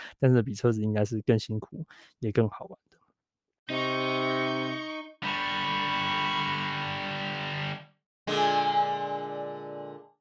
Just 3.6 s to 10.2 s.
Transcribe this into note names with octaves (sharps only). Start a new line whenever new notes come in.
C3 D#4 C#6 G6
D3 G3 B5 C#6
A#2 D3 G#3